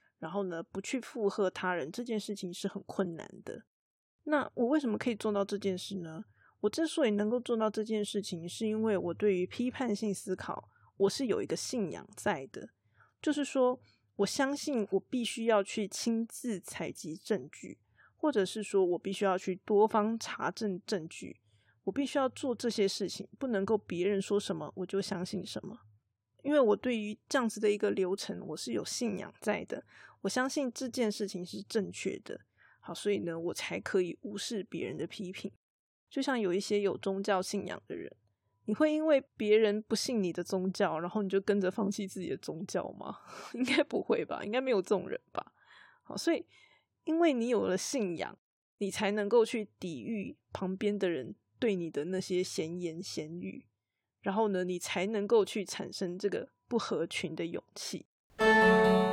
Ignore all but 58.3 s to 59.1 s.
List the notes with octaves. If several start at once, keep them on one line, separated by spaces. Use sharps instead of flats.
A3 A4
F#3
F#3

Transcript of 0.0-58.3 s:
然后呢，不去附和他人这件事情是很困难的。那我为什么可以做到这件事呢？我之所以能够做到这件事情，是因为我对于批判性思考，我是有一个信仰在的。就是说，我相信我必须要去亲自采集证据，或者是说我必须要去多方查证证据，我必须要做这些事情，不能够别人说什么我就相信什么。因为我对于这样子的一个流程，我是有信仰在的。我相信这件事情是正确的，好，所以呢，我才可以无视别人的批评。就像有一些有宗教信仰的人，你会因为别人不信你的宗教，然后你就跟着放弃自己的宗教吗？应该不会吧，应该没有这种人吧。好，所以因为你有了信仰，你才能够去抵御旁边的人对你的那些闲言闲语，然后呢，你才能够去产生这个不合群的勇气。